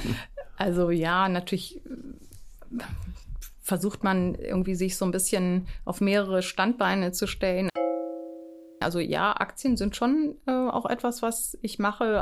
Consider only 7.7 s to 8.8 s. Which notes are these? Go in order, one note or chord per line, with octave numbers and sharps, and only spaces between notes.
E4 C5 C#5 F5 G#5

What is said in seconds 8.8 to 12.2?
Also ja, Aktien sind schon äh, auch etwas, was ich mache.